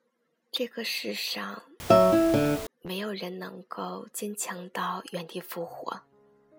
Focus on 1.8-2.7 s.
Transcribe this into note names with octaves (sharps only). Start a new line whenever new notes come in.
F#3 E5
E4
D3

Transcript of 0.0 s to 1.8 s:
这个世上